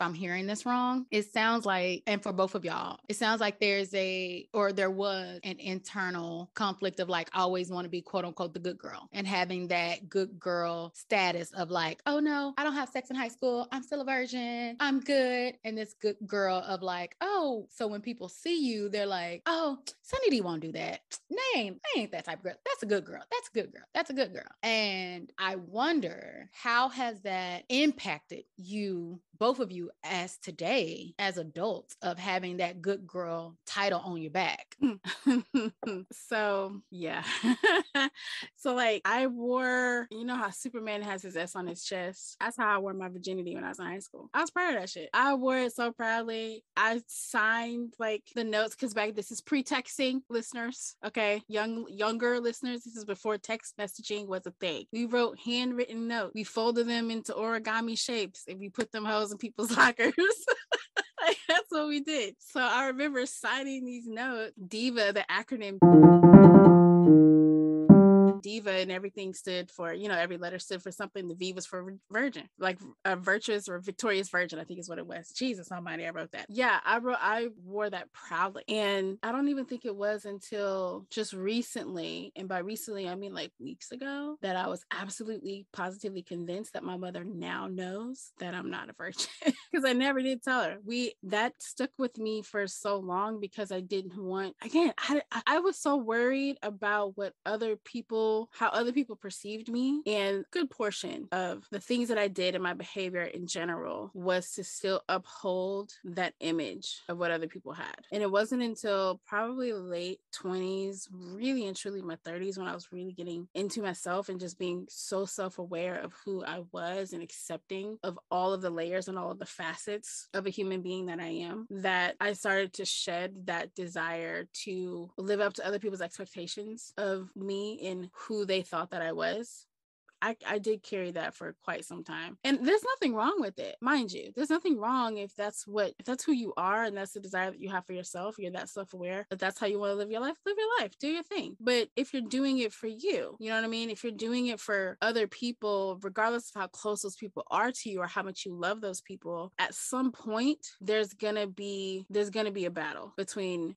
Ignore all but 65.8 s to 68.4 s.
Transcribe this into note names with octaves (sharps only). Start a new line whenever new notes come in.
F3
D#3
F3
F3
G3
F3
G3
F3
D#3
G3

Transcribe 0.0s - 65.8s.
I'm hearing this wrong. It sounds like, and for both of y'all, it sounds like there's a, or there was an internal conflict of like, always want to be quote unquote the good girl and having that good girl status of like, oh no, I don't have sex in high school. I'm still a virgin. I'm good. And this good girl of like, oh, so when people see you, they're like, oh, Sunny D won't do that name, I ain't that type of girl. That's a good girl. That's a good girl. That's a good girl. And I wonder how has that impacted you, both of you, as today, as adults, of having that good girl title on your back? so yeah. so like I wore, you know how Superman has his S on his chest. That's how I wore my virginity when I was in high school. I was proud of that shit. I wore it so proudly. I signed like the notes because back this is pre-texting listeners. Okay. Young younger listeners, this is before text messaging was a thing. We wrote handwritten notes. We folded them into origami shapes and we put them hoes in people's lockers. That's what we did. So I remember signing these notes. Diva, the acronym